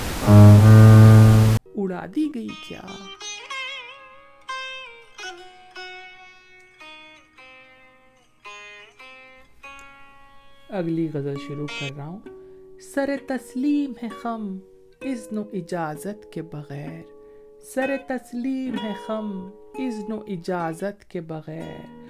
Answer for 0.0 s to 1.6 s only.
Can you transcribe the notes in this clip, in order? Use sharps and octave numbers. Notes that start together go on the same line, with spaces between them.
G#2
A2